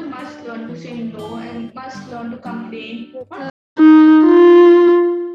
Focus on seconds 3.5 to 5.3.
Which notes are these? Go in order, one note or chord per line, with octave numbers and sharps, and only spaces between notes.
D#4
F4